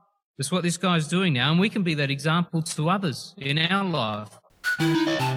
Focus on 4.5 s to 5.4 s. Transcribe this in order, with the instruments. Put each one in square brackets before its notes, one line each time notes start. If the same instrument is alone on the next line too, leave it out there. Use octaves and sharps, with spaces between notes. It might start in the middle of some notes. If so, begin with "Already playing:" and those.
[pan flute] F#6
[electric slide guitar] D#3 [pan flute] E4
[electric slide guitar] D#4
C#5 D#5
[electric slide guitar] C3 [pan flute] A5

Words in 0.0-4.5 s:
That's what this guy's doing now. And we can be that example to others in our life